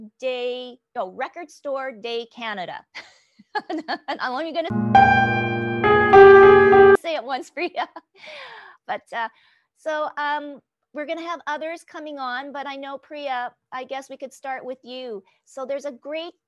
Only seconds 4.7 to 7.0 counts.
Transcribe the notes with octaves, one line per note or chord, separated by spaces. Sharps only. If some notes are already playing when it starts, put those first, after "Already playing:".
Already playing: A#2 G#3
G5
G#4
G4
G#4
G4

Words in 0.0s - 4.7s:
Day, no, Record Store Day Canada. I'm only going to